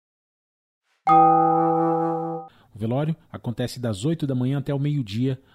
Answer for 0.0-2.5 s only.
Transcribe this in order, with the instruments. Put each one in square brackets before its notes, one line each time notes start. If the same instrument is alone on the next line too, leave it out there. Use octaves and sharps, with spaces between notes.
[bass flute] E3 [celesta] G5 D#6